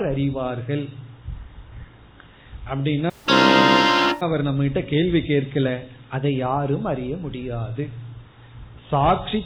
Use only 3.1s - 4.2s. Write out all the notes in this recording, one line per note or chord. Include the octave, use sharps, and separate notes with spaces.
C2 C#4 D4 F4 C5 A#5